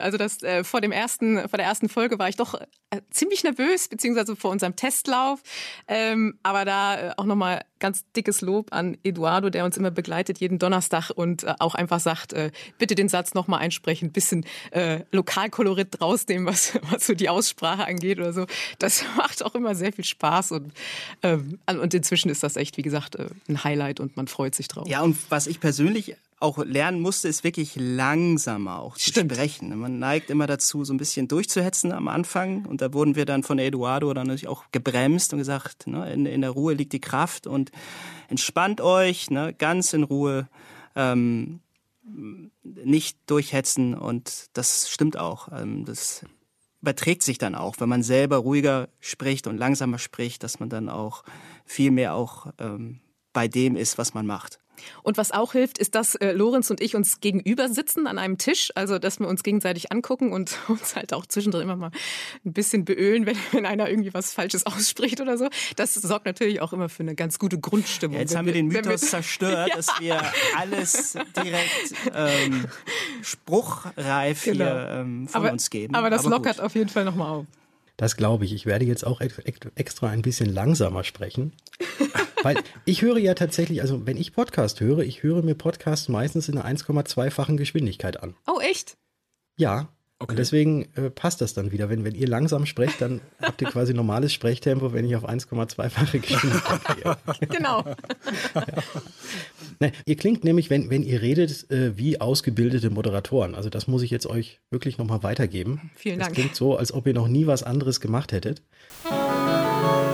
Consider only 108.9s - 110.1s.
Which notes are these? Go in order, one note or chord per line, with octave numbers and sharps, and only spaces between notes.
E4
C#3 F#3 C#4
C#3 B3
E3 E4
C#3 A4
E3 C#5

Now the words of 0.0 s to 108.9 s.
Also das äh, vor dem ersten, vor der ersten Folge war ich doch äh, ziemlich nervös, beziehungsweise vor unserem Testlauf. Ähm, aber da äh, auch nochmal ganz dickes Lob an Eduardo, der uns immer begleitet jeden Donnerstag und äh, auch einfach sagt, äh, bitte den Satz nochmal einsprechen, bisschen äh, Lokalkolorit rausnehmen, was, was so die Aussprache angeht oder so. Das macht auch immer sehr viel Spaß und, ähm, und inzwischen ist das echt, wie gesagt, äh, ein Highlight und man freut sich drauf. Ja, und was ich persönlich auch lernen musste, ist wirklich langsamer auch zu Stimmt. sprechen. Man neigt immer dazu, so ein bisschen durchzuhetzen am Anfang. Und da wurden wir dann von Eduardo dann natürlich auch gebremst und gesagt, ne, in, in der Ruhe liegt die Kraft und entspannt euch, ne, ganz in Ruhe, ähm, nicht durchhetzen. Und das stimmt auch. Ähm, das überträgt sich dann auch, wenn man selber ruhiger spricht und langsamer spricht, dass man dann auch viel mehr auch ähm, bei dem ist, was man macht. Und was auch hilft, ist, dass äh, Lorenz und ich uns gegenüber sitzen an einem Tisch, also dass wir uns gegenseitig angucken und uns halt auch zwischendrin immer mal ein bisschen beölen, wenn, wenn einer irgendwie was Falsches ausspricht oder so. Das sorgt natürlich auch immer für eine ganz gute Grundstimmung. Ja, jetzt haben wir den Mythos wir, zerstört, ja. dass wir alles direkt ähm, spruchreif genau. hier ähm, von aber, uns geben. Aber das aber lockert gut. auf jeden Fall nochmal auf. Das glaube ich. Ich werde jetzt auch extra ein bisschen langsamer sprechen. Weil ich höre ja tatsächlich, also wenn ich Podcast höre, ich höre mir Podcasts meistens in einer 1,2-fachen Geschwindigkeit an. Oh, echt? Ja. Okay. Und deswegen äh, passt das dann wieder. Wenn, wenn ihr langsam sprecht, dann habt ihr quasi normales Sprechtempo, wenn ich auf 1,2-fache Geschwindigkeit gehe. genau. ja. Nee, ihr klingt nämlich, wenn, wenn ihr redet, äh, wie ausgebildete Moderatoren. Also das muss ich jetzt euch wirklich nochmal weitergeben. Vielen Dank. Das klingt so, als ob ihr noch nie was anderes gemacht hättet.